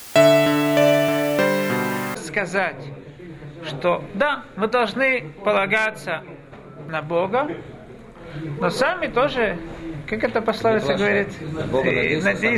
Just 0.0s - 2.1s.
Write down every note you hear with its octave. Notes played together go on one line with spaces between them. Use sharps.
D3 E5
D3
D3 D5
D3
G3 C5
B2